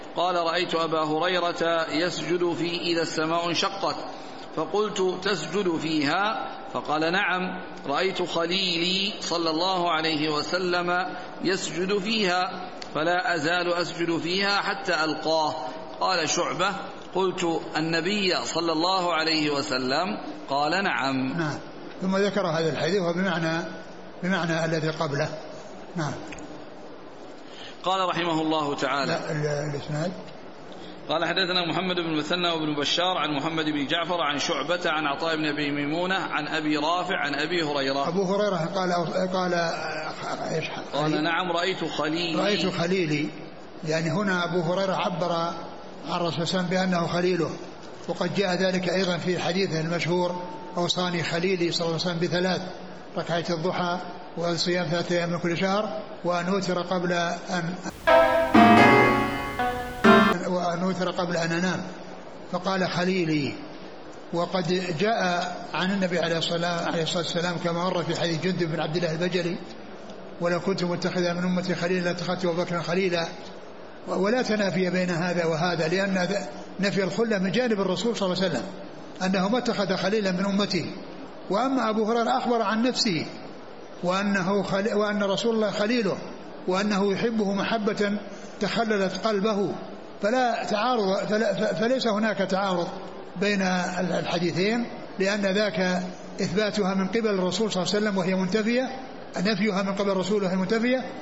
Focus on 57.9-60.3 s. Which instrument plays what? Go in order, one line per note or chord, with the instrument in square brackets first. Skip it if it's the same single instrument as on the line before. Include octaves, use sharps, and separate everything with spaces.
[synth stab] C4 D#4 E4
[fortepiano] A2 G#3 A#3 [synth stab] B3
[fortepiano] B2 C#4 G#4 [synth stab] B3
[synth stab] B3
[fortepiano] G3 [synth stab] A3 F4